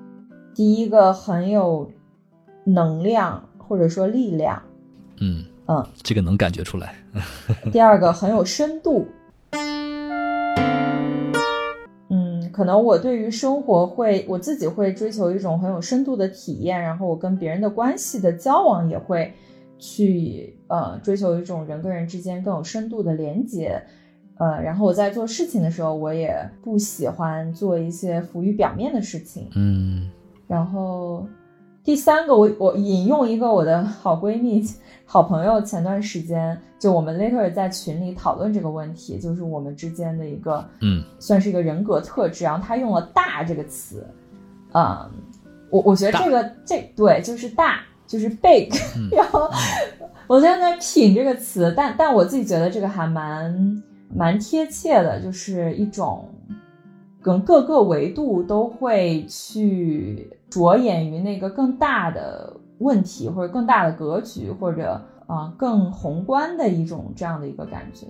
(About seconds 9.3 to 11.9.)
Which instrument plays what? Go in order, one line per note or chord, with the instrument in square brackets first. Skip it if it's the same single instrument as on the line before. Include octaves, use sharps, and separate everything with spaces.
[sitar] D4
[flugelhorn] F5
[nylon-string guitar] D3 B3 C4
[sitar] A#4 [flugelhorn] D5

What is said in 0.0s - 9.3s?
第一个很有能量。或者说力量，嗯。嗯，这个能感觉出来。第二个很有深度，